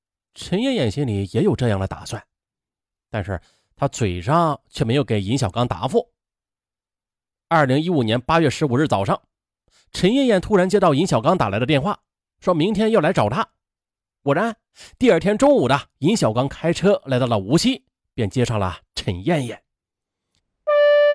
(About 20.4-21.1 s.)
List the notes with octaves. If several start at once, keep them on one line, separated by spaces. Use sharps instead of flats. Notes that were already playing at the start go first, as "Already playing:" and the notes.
D5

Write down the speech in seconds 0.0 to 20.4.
陈艳艳心里也有这样的打算，但是她嘴上却没有给尹小刚答复。二零一五年八月十五日早上。陈艳艳突然接到尹小刚打来的电话，说明天要来找她。果然，第二天中午的，尹小刚开车来到了无锡，便接上了陈艳艳。